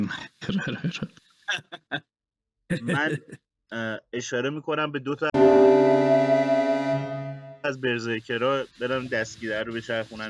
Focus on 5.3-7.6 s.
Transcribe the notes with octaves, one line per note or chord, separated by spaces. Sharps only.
C#3 C4 D4 G4 E5